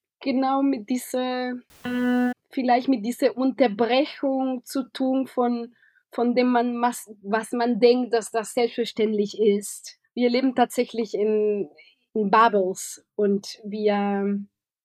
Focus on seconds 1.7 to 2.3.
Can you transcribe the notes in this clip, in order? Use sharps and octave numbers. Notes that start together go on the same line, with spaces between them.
B3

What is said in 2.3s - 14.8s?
vielleicht mit dieser Unterbrechung zu tun von, von dem man, was, man denkt, dass das selbstverständlich ist. Wir leben tatsächlich in, in Bubbles und wir